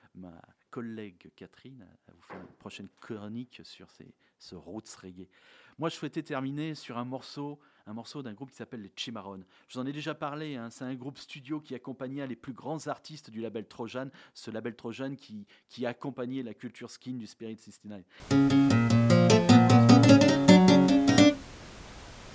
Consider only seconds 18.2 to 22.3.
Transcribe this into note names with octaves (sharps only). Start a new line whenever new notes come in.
C#3
C#3
A#2
A#2
F3
F3 A3
A#2 B3
A#2 B3
C#3 B3
D4
C#3 C#4
D4
F#3 D#4
F#3 D4
C#3 D4
C#3 D4
B2 D#4
D4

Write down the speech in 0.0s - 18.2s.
ma collègue Catherine à vous faire une prochaine chronique sur ces, ce roots reggae. Moi, je souhaitais terminer sur un morceau, un morceau d'un groupe qui s'appelle les Chimarron. Je vous en ai déjà parlé, hein, c'est un groupe studio qui accompagnait les plus grands artistes du label Trojan, ce label Trojan qui, qui a accompagné la culture skin du Spirit 69.